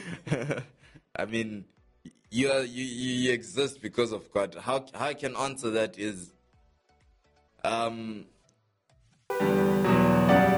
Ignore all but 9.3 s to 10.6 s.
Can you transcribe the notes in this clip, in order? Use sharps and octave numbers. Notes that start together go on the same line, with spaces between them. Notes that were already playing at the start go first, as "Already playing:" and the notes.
Already playing: G4 B4
E2 D3 G3
E2 B2 F#3
F#2 C#3 G3 D5 F#5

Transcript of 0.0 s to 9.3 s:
I mean, you, are, you you exist because of God. How how I can answer that is, um,